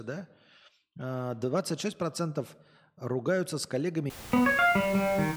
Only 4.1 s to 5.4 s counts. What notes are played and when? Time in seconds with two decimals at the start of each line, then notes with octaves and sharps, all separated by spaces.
4.33 B3
4.46 C#5
4.59 F5
4.75 G3
4.95 G3
5.18 D#3